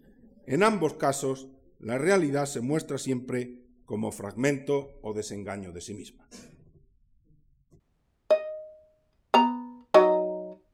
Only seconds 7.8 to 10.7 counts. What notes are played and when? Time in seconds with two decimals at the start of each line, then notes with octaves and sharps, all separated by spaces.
8.30 D#5
9.34 B3 A#5
9.94 F#3 D#4 D#5